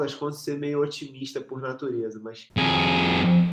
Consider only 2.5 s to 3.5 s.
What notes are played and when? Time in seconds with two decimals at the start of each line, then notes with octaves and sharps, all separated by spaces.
2.57 F2 G#4